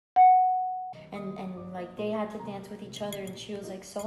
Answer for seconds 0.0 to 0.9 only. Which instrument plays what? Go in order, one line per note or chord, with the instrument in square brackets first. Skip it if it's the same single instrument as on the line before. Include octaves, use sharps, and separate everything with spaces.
[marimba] F#5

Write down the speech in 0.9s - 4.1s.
and and like they had to dance with each other, and she was like so